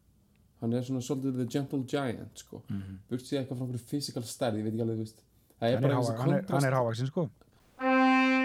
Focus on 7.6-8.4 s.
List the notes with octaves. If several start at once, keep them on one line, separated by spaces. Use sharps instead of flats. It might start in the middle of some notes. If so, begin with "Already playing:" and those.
C4